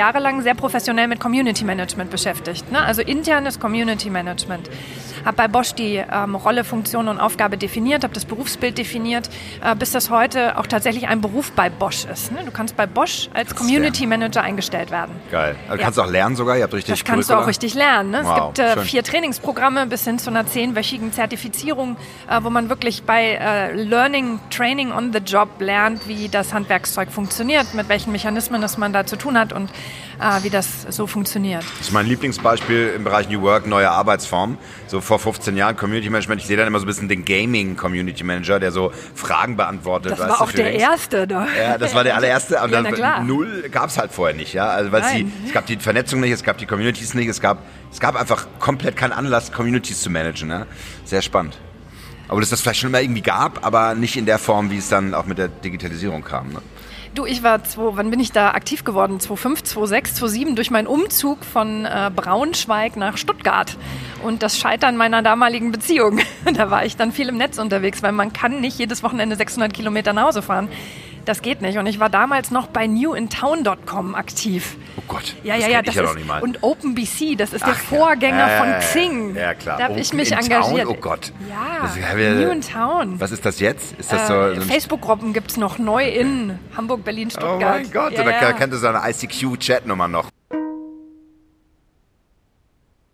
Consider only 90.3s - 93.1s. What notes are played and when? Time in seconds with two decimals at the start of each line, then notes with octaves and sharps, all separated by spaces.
90.51 D#4 B4